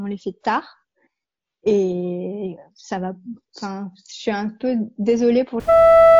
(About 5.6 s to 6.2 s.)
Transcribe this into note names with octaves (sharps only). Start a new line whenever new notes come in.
E5